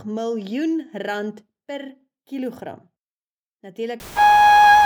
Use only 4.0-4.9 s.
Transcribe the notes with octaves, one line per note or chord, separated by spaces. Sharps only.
G#5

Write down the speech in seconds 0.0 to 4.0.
miljoen rand per kilogram. Natuurlik